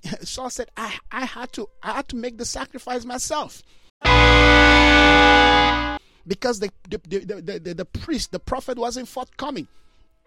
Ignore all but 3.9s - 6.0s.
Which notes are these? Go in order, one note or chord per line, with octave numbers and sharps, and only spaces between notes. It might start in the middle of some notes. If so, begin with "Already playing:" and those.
A#1 B3 D4 G#4 B4 C6